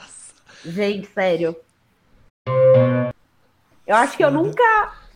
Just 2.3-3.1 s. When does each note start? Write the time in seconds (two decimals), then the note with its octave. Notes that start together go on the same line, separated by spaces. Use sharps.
2.47 C3
2.74 B2